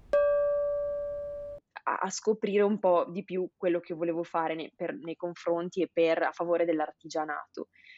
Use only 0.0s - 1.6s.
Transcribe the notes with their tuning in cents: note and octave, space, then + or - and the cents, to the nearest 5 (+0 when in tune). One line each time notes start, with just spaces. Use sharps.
D5 -25